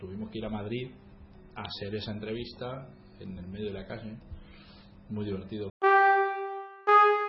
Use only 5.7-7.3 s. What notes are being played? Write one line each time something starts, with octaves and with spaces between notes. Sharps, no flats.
G4
G#4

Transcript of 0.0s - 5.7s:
tuvimos que ir a Madrid a hacer esa entrevista en el medio de la calle. Muy divertido